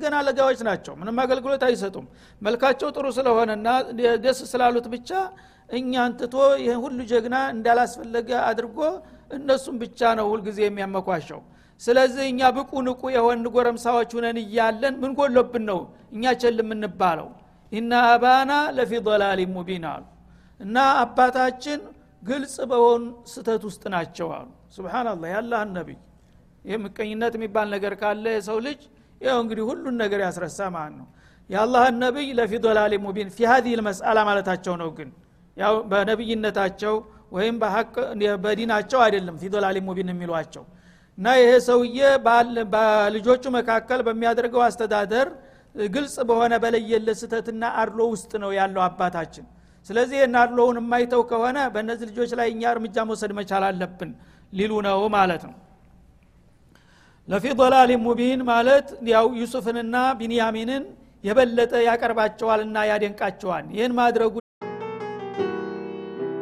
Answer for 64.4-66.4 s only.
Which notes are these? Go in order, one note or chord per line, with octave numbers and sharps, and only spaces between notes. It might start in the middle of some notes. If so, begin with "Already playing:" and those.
E2 B2 F#3 A#3 G#4
A4
G#4
G4
G4
G2 E3 G3 A#3 F#4
C3 E3 G3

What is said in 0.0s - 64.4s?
ገና ለጋዎች ናቸው። ምንም አገልግሎት አይሰጡም። መልካቸው ጥሩ ስለሆነና ደስ ስላሉት ብቻ እኛን ትቶ ይህን ሁሉ ጀግና እንዳላስፈለገ አድርጎ እነሱም ብቻ ነው ሁልጊዜ የሚያመኳሸው። ስለዚህ እኛ ብቁ ንቁ የሆን ጎረምሳዎች ሁነን እያለን ምን ጎሎብን ነው እኛ ቸል የምንባለው? ኢና አባና ለፊ ضላል ሙቢን አሉ። እና አባታችን ግልጽ በሆን ስተት ውስጥ ናቸው አሉ። ስብናላህ ያላህን ነቢይ። ይህ ምቀኝነት የሚባል ነገር ካለ የሰው ልጅ ይው እንግዲህ ሁሉን ነገር ያስረሳ ማለት ነው። የአላህን ነቢይ ለፊ ዶላል ሙቢን ፊ ሀዚህ ልመስአላ ማለታቸው ነው ግን። ያው በነቢይነታቸው ወይም በዲናቸው አይደለም ፊ ዶላል ሙቢን የሚሏቸው። እና ይሄ ሰውዬ በልጆቹ መካከል በሚያደርገው አስተዳደር ግልጽ በሆነ በለየለ ስተትና አድሎ ውስጥ ነው ያለው አባታችን ስለዚህ ይህን አድሎውን የማይተው ከሆነ በእነዚህ ልጆች ላይ እኛ እርምጃ መውሰድ መቻል አለብን ሊሉ ነው ማለት ነው። ለፊ ضላል ሙቢን ማለት ያው ዩሱፍንና ቢንያሚንን የበለጠ ያቀርባቸዋልና ያደንቃቸዋል። ይህን ማድረጉ